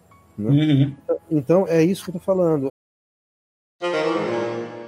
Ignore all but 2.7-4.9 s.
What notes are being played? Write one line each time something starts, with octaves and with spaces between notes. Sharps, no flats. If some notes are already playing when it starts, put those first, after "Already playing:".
F3
D#3
E3
G#2
A#2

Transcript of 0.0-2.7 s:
Né? Uhum. Então, é isso que eu estou falando.